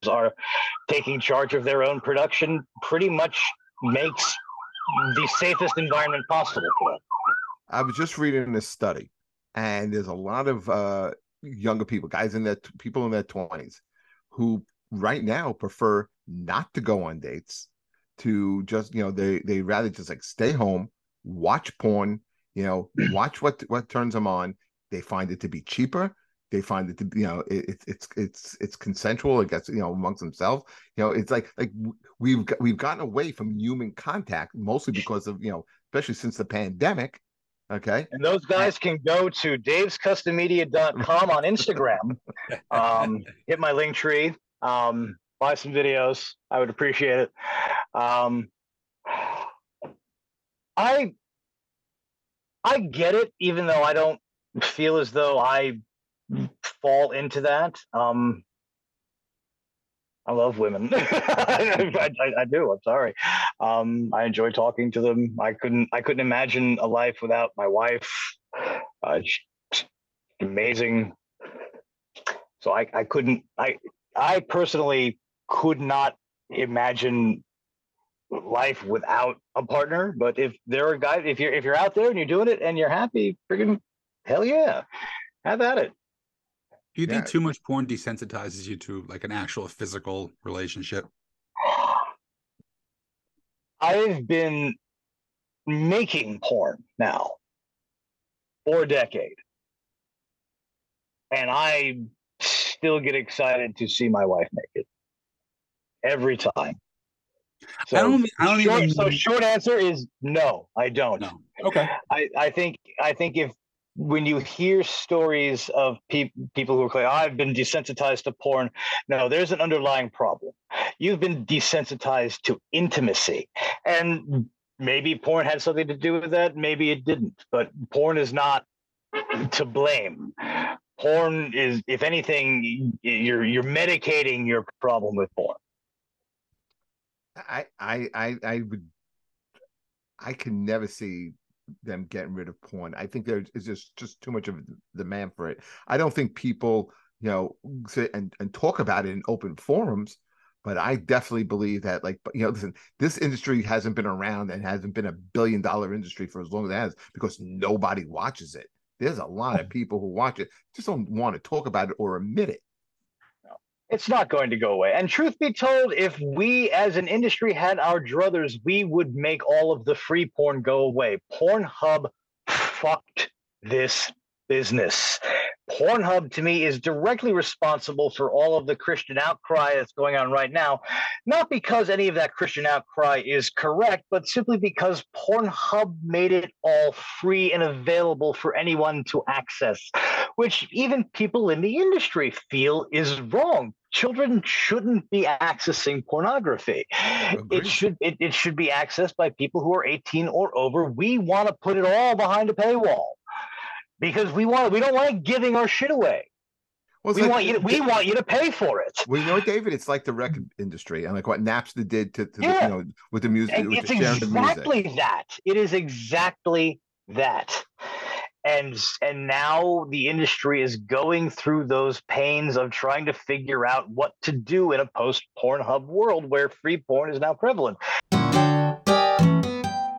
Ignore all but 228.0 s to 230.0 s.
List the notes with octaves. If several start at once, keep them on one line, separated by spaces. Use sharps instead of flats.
D2 A#2 C#4 E4 F#5
D3 D4 F#4 A4 C#5 G5
G4 A#4 D5 D#5 G5 G#5
E3 A3 C#4
B3
G5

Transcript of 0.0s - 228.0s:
are taking charge of their own production pretty much makes the safest environment possible for them. I was just reading this study, and there's a lot of uh, younger people, guys in their people in their twenties, who right now prefer not to go on dates, to just you know they they rather just like stay home, watch porn, you know, watch what what turns them on. They find it to be cheaper. they find it to be, you know, it, it's it's it's consensual. It gets you know amongst themselves. You know, it's like like we've we've gotten away from human contact mostly because of you know, especially since the pandemic. Okay. And those guys can go to davescustommedia.com on Instagram. um, hit my Linktree. Um, buy some videos. I would appreciate it. Um, I I get it, even though I don't feel as though I fall into that. Um, I love women. I, I, I, do. I'm sorry. Um, I enjoy talking to them. I couldn't. I couldn't imagine a life without my wife. Uh, amazing. So I, I couldn't. I I personally could not imagine life without a partner. But if there are guys, if you're if you're out there and you're doing it and you're happy, freaking hell yeah, have at it. Do you yeah. think too much porn desensitizes you to like an actual physical relationship? I've been making porn now for a decade. And I still get excited to see my wife naked every time. So, I don't, I don't short, even... so short answer is no, I don't. No. Okay. I, I think I think if when you hear stories of pe- people who oh, I've been desensitized to porn, no, there's an underlying problem. You've been desensitized to intimacy. And maybe porn had something to do with that, maybe it didn't, but porn is not to blame. Porn is, if anything, you're you're medicating your problem with porn. I I I I would I can never see them getting rid of porn. I think there is just just too much of demand for it. I don't think people, you know, sit and, and talk about it in open forums, but I definitely believe that, like, you know, listen, this industry hasn't been around and hasn't been a billion dollar industry for as long as it has because nobody watches it. There's a lot of mm. people who watch it, just don't want to talk about it or admit it it's not going to go away. And truth be told, if we as an industry had our druthers, we would make all of the free porn go away. Pornhub fucked this business. Pornhub to me is directly responsible for all of the Christian outcry that's going on right now, not because any of that Christian outcry is correct, but simply because Pornhub made it all free and available for anyone to access, which even people in the industry feel is wrong. Children shouldn't be accessing pornography. It should it, it should be accessed by people who are 18 or over. We want to put it all behind a paywall because we want we don't like giving our shit away. Well, we like, want you to, we want you to pay for it. Well, you know, David, it's like the record industry and like what Napster did to, to yeah. the, you know with the music. With it's exactly music. that. It is exactly that. And and now the industry is going through those pains of trying to figure out what to do in a post Pornhub world where free porn is now prevalent.